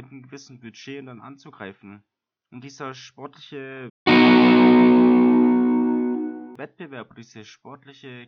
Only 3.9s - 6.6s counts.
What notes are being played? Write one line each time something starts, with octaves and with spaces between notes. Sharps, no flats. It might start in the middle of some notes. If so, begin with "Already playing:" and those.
B3 D#4 F#4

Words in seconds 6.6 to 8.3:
Wettbewerb, diese sportliche